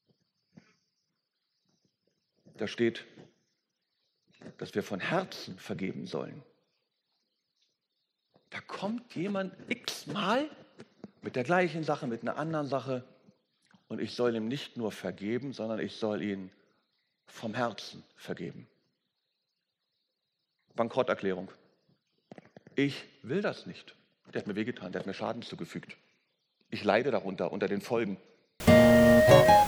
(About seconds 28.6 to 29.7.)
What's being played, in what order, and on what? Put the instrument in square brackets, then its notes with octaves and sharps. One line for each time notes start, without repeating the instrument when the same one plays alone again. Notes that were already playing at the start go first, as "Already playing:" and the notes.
[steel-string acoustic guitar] D2 A#2 A#3 [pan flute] D#5
[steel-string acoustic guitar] B2 D3 C#5
C5 G#5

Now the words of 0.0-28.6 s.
Da steht, dass wir von Herzen vergeben sollen. Da kommt jemand x-mal mit der gleichen Sache, mit einer anderen Sache und ich soll ihm nicht nur vergeben, sondern ich soll ihn vom Herzen vergeben. Bankrotterklärung. Ich will das nicht. Der hat mir wehgetan, der hat mir Schaden zugefügt. Ich leide darunter, unter den Folgen.